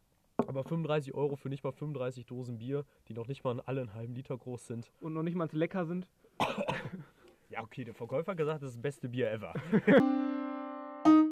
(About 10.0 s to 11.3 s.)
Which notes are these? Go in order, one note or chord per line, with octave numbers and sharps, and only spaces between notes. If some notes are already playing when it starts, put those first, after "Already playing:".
Already playing: C4 D4
D#4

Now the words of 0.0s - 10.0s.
Aber 35 Euro für nicht mal 35 Dosen Bier, die noch nicht mal alle einen halben Liter groß sind. Und noch nicht mal lecker sind. Okay, der Verkäufer hat gesagt, das ist das beste Bier ever.